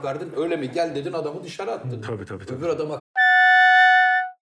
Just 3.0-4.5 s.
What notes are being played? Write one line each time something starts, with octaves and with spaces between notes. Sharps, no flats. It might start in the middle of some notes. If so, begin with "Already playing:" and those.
F#5 A6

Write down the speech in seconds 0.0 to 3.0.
verdin. Öyle mi? Gel dedin adamı dışarı attın. Tabii, tabii, tabii. Öbür adama